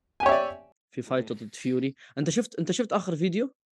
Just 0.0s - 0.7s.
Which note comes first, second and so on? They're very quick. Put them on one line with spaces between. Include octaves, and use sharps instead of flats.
G#5 G4 C#5 E5 D5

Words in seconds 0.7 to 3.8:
في fight ضد فيوري؟ أنت شفت أنت شفت آخر فيديو؟